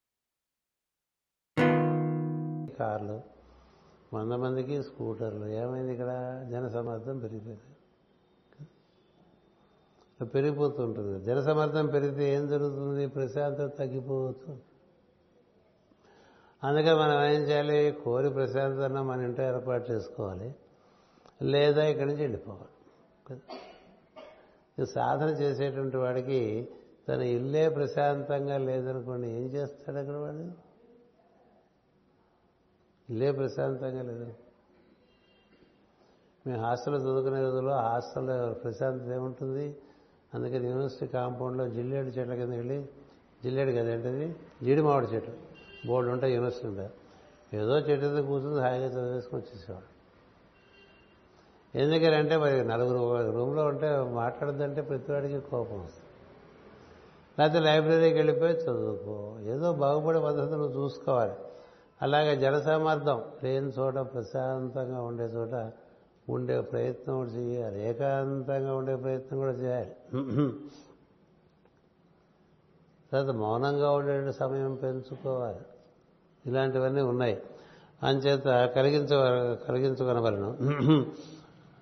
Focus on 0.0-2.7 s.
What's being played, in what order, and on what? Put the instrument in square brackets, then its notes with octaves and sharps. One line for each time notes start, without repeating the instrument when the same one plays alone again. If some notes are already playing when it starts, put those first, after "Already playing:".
[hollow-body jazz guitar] D#3 B3 F4